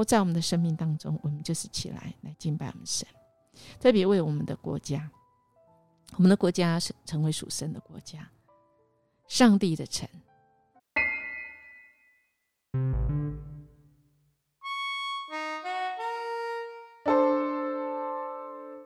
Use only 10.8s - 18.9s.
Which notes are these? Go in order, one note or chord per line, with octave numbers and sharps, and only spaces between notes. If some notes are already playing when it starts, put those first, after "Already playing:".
B6 C7 D#7
C3
A1
D3
C#6
D#4
F#4
A#4
D4 A4 C5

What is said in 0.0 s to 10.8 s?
在我们的生命当中，我们就是起来来敬拜我们神，特别为我们的国家，我们的国家是成为属神的国家，上帝的城，